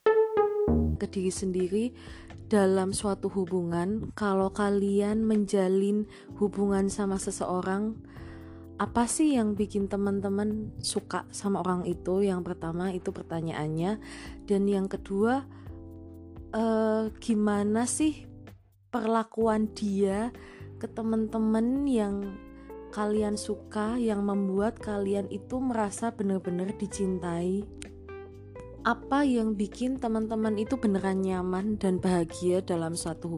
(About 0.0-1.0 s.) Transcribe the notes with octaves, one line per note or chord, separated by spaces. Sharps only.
A4
G#4
D#2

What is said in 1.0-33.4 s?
ke diri sendiri dalam suatu hubungan kalau kalian menjalin hubungan sama seseorang apa sih yang bikin teman-teman suka sama orang itu? Yang pertama itu pertanyaannya dan yang kedua eh, gimana sih perlakuan dia ke teman-teman yang kalian suka yang membuat kalian itu merasa benar-benar dicintai? apa yang bikin teman-teman itu beneran nyaman dan bahagia dalam suatu